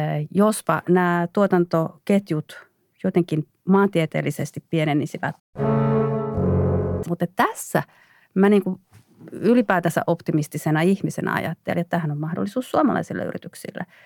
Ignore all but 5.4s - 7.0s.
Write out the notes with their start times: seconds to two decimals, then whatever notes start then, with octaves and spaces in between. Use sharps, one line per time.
5.57 C#3 A3
6.35 F#1 F2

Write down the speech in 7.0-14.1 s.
Mutta tässä mä niin kuin ylipäätänsä optimistisena ihmisenä ajattelin, että tähän on mahdollisuus suomalaisille yrityksille.